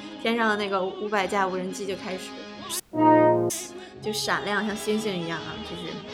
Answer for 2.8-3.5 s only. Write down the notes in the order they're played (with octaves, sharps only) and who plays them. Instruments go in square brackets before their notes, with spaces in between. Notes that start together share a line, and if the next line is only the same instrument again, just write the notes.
[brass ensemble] A#2 F3 G#3 D#4